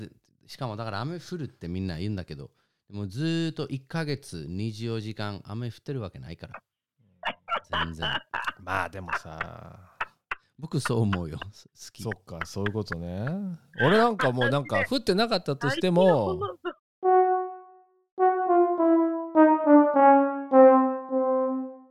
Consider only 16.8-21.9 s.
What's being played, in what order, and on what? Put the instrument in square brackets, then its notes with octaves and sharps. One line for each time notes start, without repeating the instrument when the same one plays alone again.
[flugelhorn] F#4
F#4
F4
E4
D#4
D4
C#4
C4
C4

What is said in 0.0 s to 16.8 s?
でしかもだから雨降るってみんな言うんだけど、でもずーっと1ヶ月24時間雨降ってるわけないから。全然。まあでもさ、僕そう思うよ。す好きそ。っか、そういうことね。俺なんかもうなんか降ってなかったとしても、